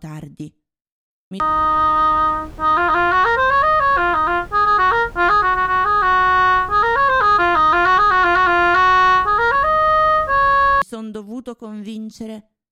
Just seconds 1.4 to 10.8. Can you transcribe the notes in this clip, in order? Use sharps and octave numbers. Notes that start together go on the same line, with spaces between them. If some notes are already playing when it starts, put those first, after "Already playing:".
Already playing: D#4
D#4
F4
D#4
F4
F#4
A#4
C5
C#5
D#5
C#5
F4
D#4
F4
G#4
G#4
F#4
A#4
F4
G#4
F#4
F#4
F#4
G#4
F#4
G#4
A#4
C#5
C5
G#4
F4
D#4
F4
F#4
G#4
F#4
F4
F#4
F4
F#4
G#4
A#4
C#5
D#5
C#5